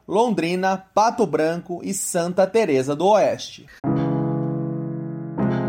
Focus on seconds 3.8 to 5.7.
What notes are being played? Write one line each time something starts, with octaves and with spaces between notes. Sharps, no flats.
C#3 E3 G#3
C3 F3 G#3